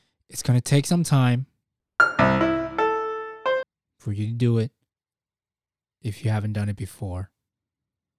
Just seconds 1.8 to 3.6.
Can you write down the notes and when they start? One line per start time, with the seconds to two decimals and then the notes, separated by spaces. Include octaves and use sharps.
2.00 F6
2.19 C2
2.41 E4
2.78 A4
3.46 C5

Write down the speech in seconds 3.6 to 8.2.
for you to do it if you haven't done it before.